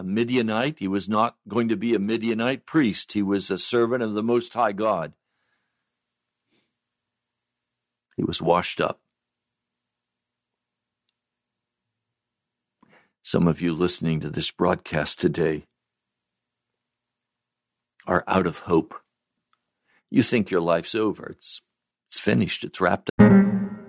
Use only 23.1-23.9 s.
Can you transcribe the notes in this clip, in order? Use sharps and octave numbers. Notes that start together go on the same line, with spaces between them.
A#2 G#3
G3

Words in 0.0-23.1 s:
Midianite. He was not going to be a Midianite priest. He was a servant of the Most High God. He was washed up. Some of you listening to this broadcast today are out of hope. You think your life's over. It's, it's finished. It's wrapped